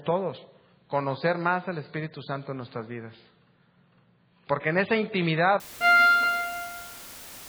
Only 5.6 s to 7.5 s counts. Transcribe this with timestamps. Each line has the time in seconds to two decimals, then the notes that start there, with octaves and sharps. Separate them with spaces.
5.81 F5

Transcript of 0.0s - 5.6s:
todos, conocer más al Espíritu Santo en nuestras vidas. Porque en esa intimidad